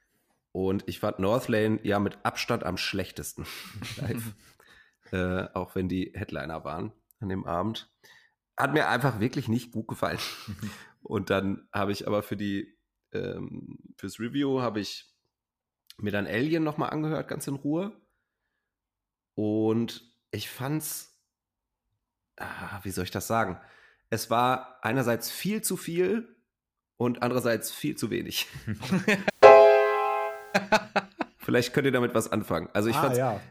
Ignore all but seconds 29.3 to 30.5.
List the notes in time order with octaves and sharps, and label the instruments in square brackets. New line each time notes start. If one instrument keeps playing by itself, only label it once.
[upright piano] G#4 C5 E5 G5 G#5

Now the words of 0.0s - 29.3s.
Und ich fand Northlane ja mit Abstand am schlechtesten live. äh, auch wenn die Headliner waren an dem Abend. Hat mir einfach wirklich nicht gut gefallen. und dann habe ich aber für die, ähm, fürs Review habe ich mir dann Alien nochmal angehört, ganz in Ruhe. Und ich fand's, ah, wie soll ich das sagen? Es war einerseits viel zu viel und andererseits viel zu wenig.